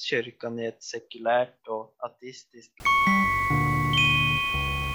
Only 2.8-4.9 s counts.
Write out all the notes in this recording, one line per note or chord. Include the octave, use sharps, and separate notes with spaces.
C#6 C#7
G3 B6
F#1
D2 A#2 D3
D#7 G7
C#2